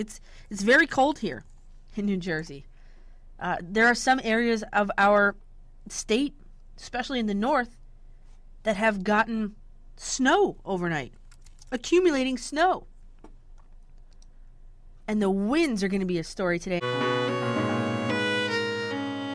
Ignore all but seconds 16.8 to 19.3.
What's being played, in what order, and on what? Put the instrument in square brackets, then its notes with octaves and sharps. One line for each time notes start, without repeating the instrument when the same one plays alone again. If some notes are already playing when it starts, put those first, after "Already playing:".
Already playing: [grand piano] B2 [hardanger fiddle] B4
[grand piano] C#3
B2
[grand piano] B2 [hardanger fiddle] C#5
[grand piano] A#2
G#2
A#2
[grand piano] G#2 [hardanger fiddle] B4
[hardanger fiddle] A#4
C#4